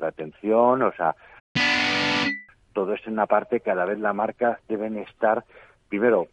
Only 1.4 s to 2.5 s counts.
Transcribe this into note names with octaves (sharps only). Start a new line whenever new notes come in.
B3 D4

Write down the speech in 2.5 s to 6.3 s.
todo es una parte, cada vez la marca deben estar, primero,